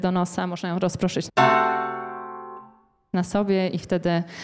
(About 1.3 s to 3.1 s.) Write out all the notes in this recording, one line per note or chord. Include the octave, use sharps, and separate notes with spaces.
C3 A3 F#4 F#5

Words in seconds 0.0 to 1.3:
do nosa, można ją rozproszyć